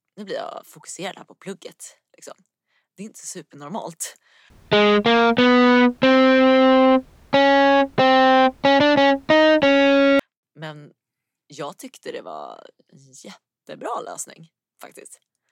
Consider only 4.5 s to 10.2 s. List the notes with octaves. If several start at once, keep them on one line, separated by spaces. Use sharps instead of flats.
G#3
A#3
B3
C4
C#4
C4
C#4
D4
C#4
D#4
C#4